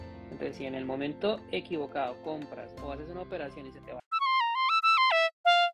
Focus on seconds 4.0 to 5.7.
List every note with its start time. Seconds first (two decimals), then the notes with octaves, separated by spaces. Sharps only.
4.12 E6
4.20 C#6
4.26 C6
4.40 A#5
4.55 C6
4.69 E6
4.83 E6
4.97 C6
5.11 E5
5.45 F5